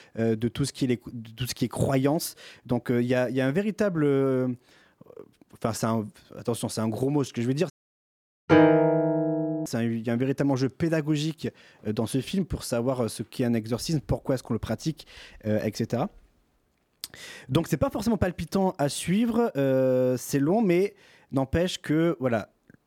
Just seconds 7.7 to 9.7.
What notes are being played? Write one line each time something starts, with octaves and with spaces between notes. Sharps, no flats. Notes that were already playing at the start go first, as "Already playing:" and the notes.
D#3 E3 A#4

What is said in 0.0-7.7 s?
euh, de tout ce qui est, tout ce qui est croyance. Donc il y, a, un véritable Enfin, attention, c'est un gros mot ce que je veux dire.